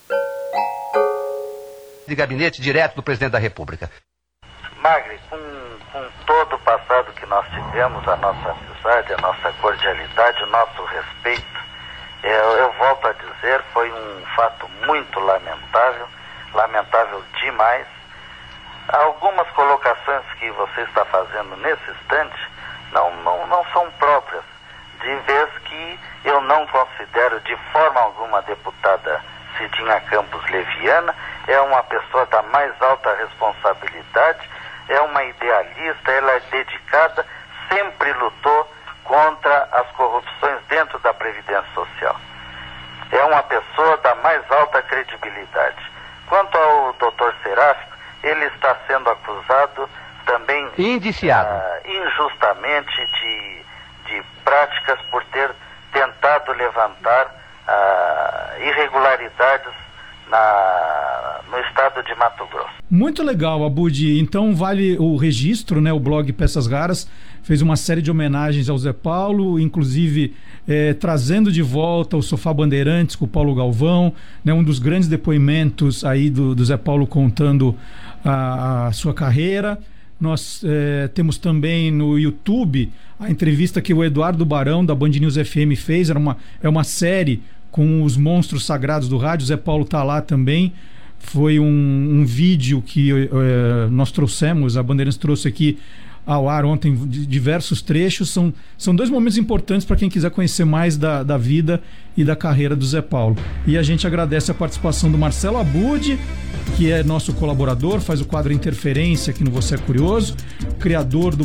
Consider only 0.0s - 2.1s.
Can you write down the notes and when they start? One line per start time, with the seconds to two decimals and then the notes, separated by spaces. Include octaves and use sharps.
0.10 B4 C#5 A5
0.53 F5 F#5 G#5 A#5
0.94 G#4 A4 C5 C#5 F#5 A5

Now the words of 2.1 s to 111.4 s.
de gabinete direto do presidente da República? Magri, com, com todo o passado que nós tivemos, a nossa amizade, a nossa cordialidade, o nosso respeito, eu, eu volto a dizer, foi um fato muito lamentável, lamentável demais. Algumas colocações que você está fazendo nesse instante não, não, não são próprias, de vez que eu não considero de forma alguma a deputada Cidinha Campos Leviana, é uma pessoa da mais alta responsabilidade, é uma idealista, ela é dedicada, sempre lutou contra as corrupções dentro da Previdência Social. É uma pessoa da mais alta credibilidade. Quanto ao doutor Seráfico, ele está sendo acusado também indiciado uh, injustamente de, de práticas por ter tentado levantar uh, irregularidades na, no estado de Mato Grosso. Muito legal, Abud. Então vale o registro, né? O blog Peças Raras fez uma série de homenagens ao Zé Paulo, inclusive é, trazendo de volta o Sofá Bandeirantes com o Paulo Galvão, né? Um dos grandes depoimentos aí do, do Zé Paulo contando a, a sua carreira. Nós é, temos também no YouTube a entrevista que o Eduardo Barão, da Band News FM, fez. Era uma, é uma série com os monstros sagrados do rádio. Zé Paulo está lá também. Foi um, um vídeo que é, nós trouxemos, a Bandeirantes trouxe aqui ao ar ontem diversos trechos. São, são dois momentos importantes para quem quiser conhecer mais da, da vida e da carreira do Zé Paulo. E a gente agradece a participação do Marcelo Abud, que é nosso colaborador, faz o quadro Interferência aqui no Você é Curioso, criador do